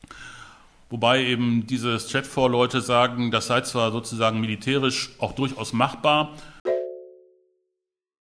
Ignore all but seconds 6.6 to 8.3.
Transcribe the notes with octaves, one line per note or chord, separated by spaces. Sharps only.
F#4 A4 C5 D5 E5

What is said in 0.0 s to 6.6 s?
Wobei eben diese Stratfor-Leute sagen, das sei zwar sozusagen militärisch auch durchaus machbar,